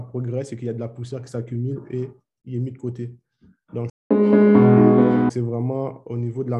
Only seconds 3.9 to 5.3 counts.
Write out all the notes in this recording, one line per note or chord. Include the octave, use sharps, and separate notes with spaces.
G#3
G#3
B2
B1
B3